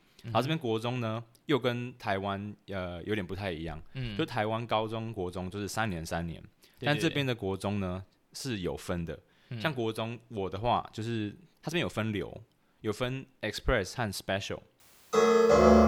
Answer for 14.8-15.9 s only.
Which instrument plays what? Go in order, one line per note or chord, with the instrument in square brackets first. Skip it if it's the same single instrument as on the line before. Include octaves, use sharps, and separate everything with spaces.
[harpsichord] F#2 A3 D#6
[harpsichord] A1 G2 A#2 [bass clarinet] D2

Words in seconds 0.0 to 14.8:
然后这边国中呢又跟台湾呃有点不太一样，嗯，就台湾高中国中就是三年三年，但这边的国中呢是有分的，嗯、像国中我的话就是它这边有分流。有分 express 和 special，